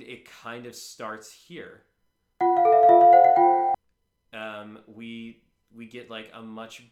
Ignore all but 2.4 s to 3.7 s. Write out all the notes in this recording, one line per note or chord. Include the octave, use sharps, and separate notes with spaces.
F4 F#5
F5
A4
E5
F5
F4 E5
F5
C5 F#5
F#5
F4 G5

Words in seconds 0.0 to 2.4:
it kind of starts here.